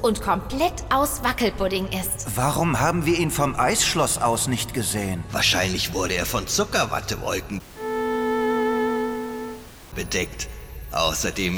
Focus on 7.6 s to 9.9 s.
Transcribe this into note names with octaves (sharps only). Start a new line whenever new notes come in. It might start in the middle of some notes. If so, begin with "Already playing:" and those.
B3 A4